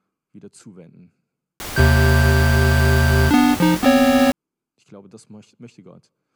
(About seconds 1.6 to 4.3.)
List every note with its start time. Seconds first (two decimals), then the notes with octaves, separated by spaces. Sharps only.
1.76 D#2 C3 G6
3.31 B3 D4
3.60 F3 D#4
3.83 B3 C4 C#5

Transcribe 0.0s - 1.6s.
wieder zuwenden.